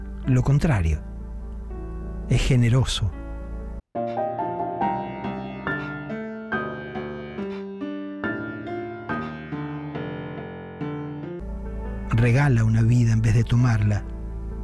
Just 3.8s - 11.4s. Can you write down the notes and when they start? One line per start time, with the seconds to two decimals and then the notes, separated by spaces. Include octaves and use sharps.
3.95 A#2 D5 F5
4.17 D#5 G5
4.38 F3 F5 A5
4.59 F5 A5
4.81 C2 G5 A#5
5.24 C2
5.67 D3 F6 A6
6.10 A3
6.52 D2 D#6 G6
6.95 D2
7.38 G3
7.81 D4
8.24 A2 F6 A6
8.67 F4
9.09 D#2 D#6 G6
9.52 D3
9.95 F1
10.38 F1
10.81 D3
11.23 F3